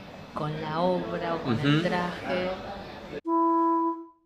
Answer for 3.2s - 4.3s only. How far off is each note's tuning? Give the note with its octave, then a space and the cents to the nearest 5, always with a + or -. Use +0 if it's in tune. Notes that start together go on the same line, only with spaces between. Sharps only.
E4 +10